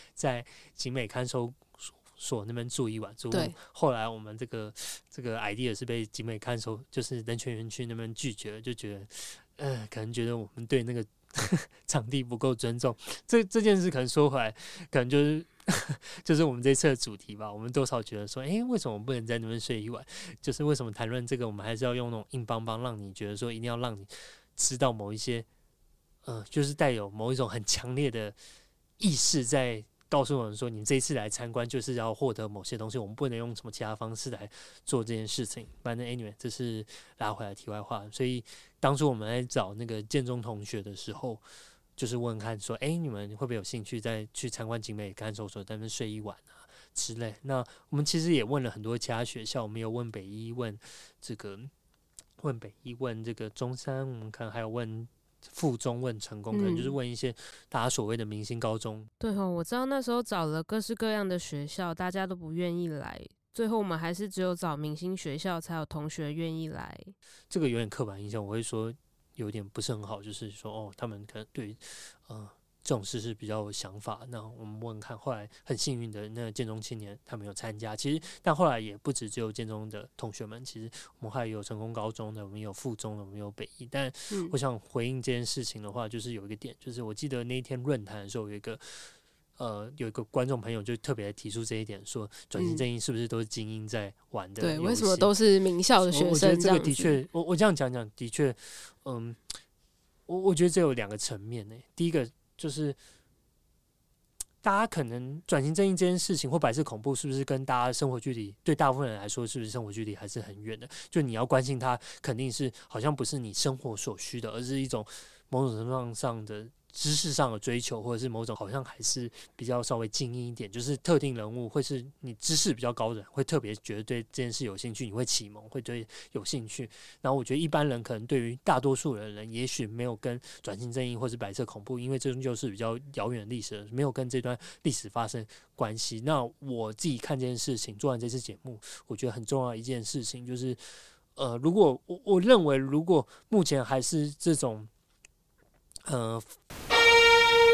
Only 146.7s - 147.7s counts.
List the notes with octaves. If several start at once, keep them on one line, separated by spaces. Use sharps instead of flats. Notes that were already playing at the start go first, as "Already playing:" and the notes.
A#4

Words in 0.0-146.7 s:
在景美看守所那边住一晚。住。对。后来我们这个 这个 idea 是被景美看守，就是人权园区那边拒绝了，就觉得，呃，可能觉得我们对那个。场地不够尊重，这这件事可能说回来，可能就是就是我们这次的主题吧。我们多少觉得说，诶，为什么我不能在那边睡一晚？就是为什么谈论这个，我们还是要用那种硬邦邦，让你觉得说一定要让你知道某一些，嗯、呃，就是带有某一种很强烈的意识在。告诉我们说，你这次来参观就是要获得某些东西，我们不能用什么其他方式来做这件事情。反正 anyway，这是 拉回来题外话。所以当初我们来找那个建中同学的时候，就是问看说，哎，你们会不会有兴趣再去参观景美看守所，在那边睡一晚啊之类？那我们其实也问了很多其他学校，我们有问北一，问这个，问北一，问这个中山，我们看还有问。附中问成功，可能就是问一些大家所谓的明星高中。嗯、对哦，我知道那时候找了各式各样的学校，大家都不愿意来，最后我们还是只有找明星学校才有同学愿意来。这个有点刻板印象，我会说有点不是很好，就是说哦，他们可能对，呃。这种事是比较有想法。那我们问看，后来很幸运的那个建中青年他们有参加。其实，但后来也不止只有建中的同学们，其实我们还有成功高中的，我们有附中的，我们有北一。但我想回应这件事情的话，就是有一个点，就是我记得那一天论坛的时候，有一个呃有一个观众朋友就特别提出这一点，说转型正义是不是都是精英在玩的？对，为什么都是名校的学生？我觉得这个的确，我我这样讲讲，的确，嗯，我我觉得这有两个层面呢。第一个。就是大家可能转型正义这件事情或白色恐怖，是不是跟大家生活距离，对大部分人来说，是不是生活距离还是很远的？就你要关心它，肯定是好像不是你生活所需的，而是一种某种程度上的。知识上的追求，或者是某种好像还是比较稍微精英一点，就是特定人物，会是你知识比较高的人，会特别觉得对这件事有兴趣，你会启蒙，会对有兴趣。然后我觉得一般人可能对于大多数的人，也许没有跟转型正义或是白色恐怖，因为这终究是比较遥远的历史，没有跟这段历史发生关系。那我自己看这件事情，做完这次节目，我觉得很重要一件事情就是，呃，如果我我认为，如果目前还是这种，呃。